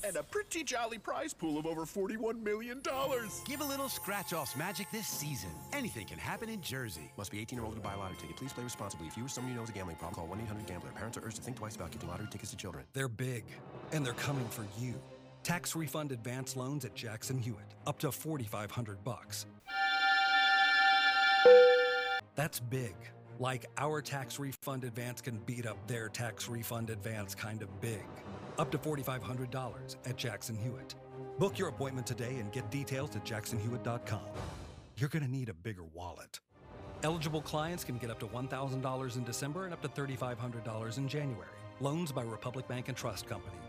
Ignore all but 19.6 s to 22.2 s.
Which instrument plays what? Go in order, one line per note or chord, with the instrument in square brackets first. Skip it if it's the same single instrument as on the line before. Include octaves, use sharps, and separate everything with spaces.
[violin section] G5 F6 A6
[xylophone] B4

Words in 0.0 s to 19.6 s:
And a pretty jolly prize pool of over $41 million. Give a little scratch offs magic this season. Anything can happen in Jersey. Must be 18 or older to buy a lottery ticket. Please play responsibly. If you or someone you know has a gambling problem, call 1 800 Gambler. Parents are urged to think twice about giving lottery tickets to children. They're big, and they're coming for you. Tax refund advance loans at Jackson Hewitt, up to 4500 bucks.